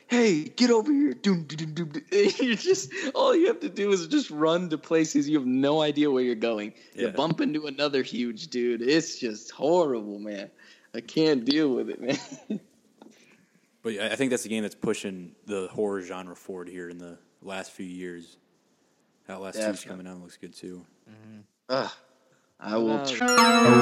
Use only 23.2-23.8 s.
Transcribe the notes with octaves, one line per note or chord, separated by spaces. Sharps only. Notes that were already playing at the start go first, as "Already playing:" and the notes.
Already playing: B3
F6
A#3 E6
B2